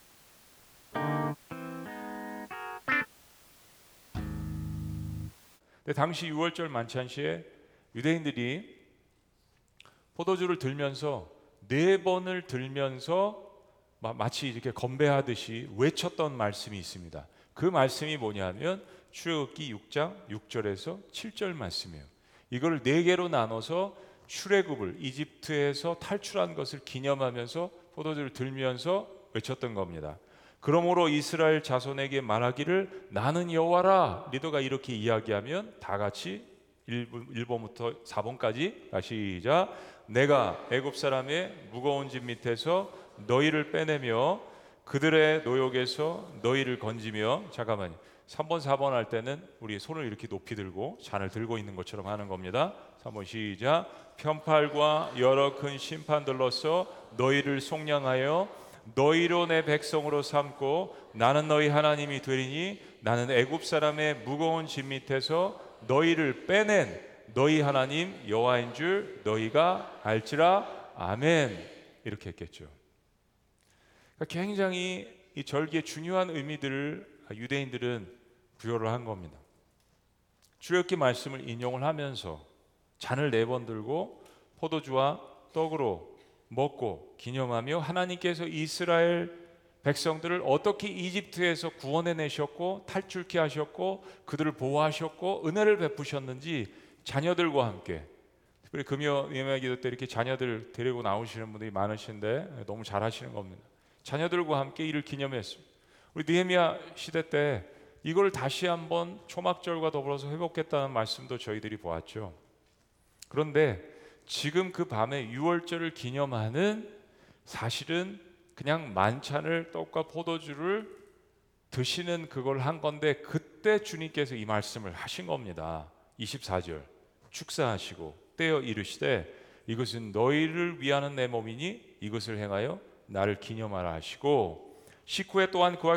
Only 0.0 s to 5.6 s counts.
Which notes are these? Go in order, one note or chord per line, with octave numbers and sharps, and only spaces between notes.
D3 A#3 D#4 G4
E3 C4
G#3 B3 D#4
F#4 G#4 A#4
C4 D4 A4
G#1 D#2 G#2